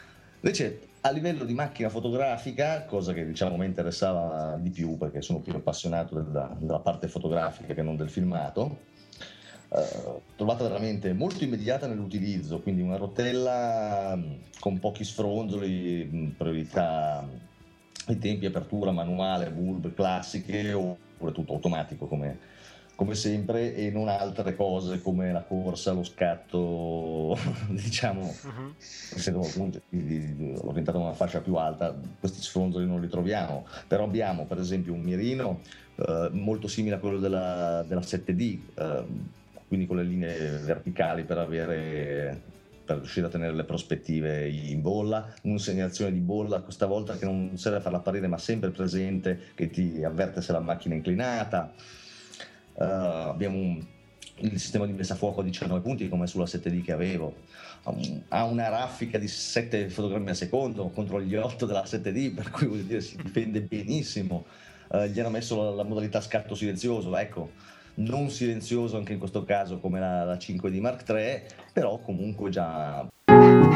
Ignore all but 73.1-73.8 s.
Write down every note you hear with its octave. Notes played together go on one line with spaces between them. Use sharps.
B2 F#3 G#4
D#3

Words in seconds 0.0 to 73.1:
Invece a livello di macchina fotografica, cosa che diciamo mi interessava di più perché sono più appassionato della, della parte fotografica che non del filmato, eh, trovata veramente molto immediata nell'utilizzo, quindi una rotella mh, con pochi sfronzoli, mh, priorità i tempi apertura manuale, bulb classiche oppure tutto automatico come, come sempre e non altre cose come la corsa, lo scatto, diciamo, essendo comunque di- di- orientato a una fascia più alta, questi sfronzoli non li troviamo, però abbiamo per esempio un mirino eh, molto simile a quello della, della 7D, eh, quindi con le linee verticali per avere per riuscire a tenere le prospettive in bolla, un'insegnalazione di bolla questa volta che non serve a farla apparire ma sempre presente che ti avverte se la macchina è inclinata. Uh, abbiamo un, il sistema di messa a fuoco a 19 punti come sulla 7D che avevo. Ha una raffica di 7 fotogrammi al secondo contro gli 8 della 7D per cui vuol dire si difende benissimo. Uh, gli hanno messo la, la modalità scatto silenzioso ecco. Non silenzioso anche in questo caso come la, la 5D Mark III, però comunque già